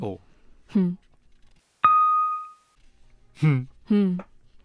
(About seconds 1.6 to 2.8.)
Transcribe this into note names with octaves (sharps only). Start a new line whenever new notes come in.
D#6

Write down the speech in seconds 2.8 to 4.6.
哼哼，